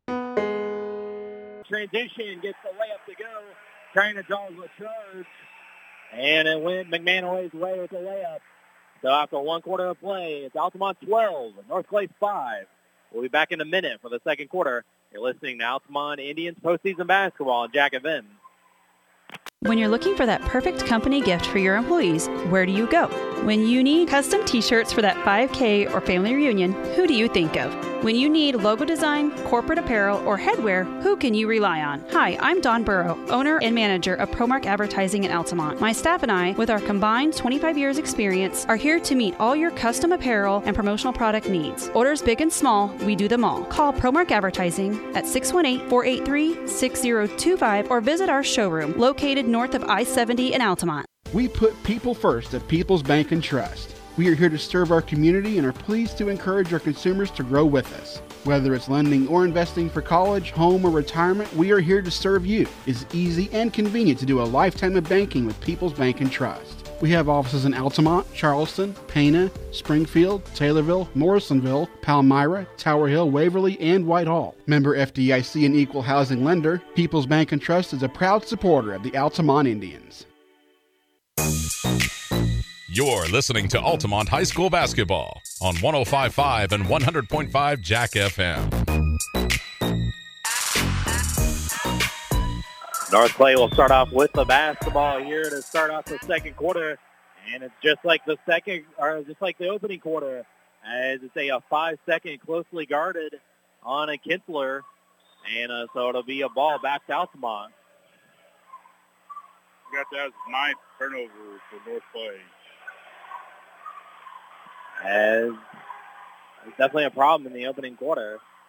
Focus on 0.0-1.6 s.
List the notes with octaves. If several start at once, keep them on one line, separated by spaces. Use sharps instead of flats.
B3
G#3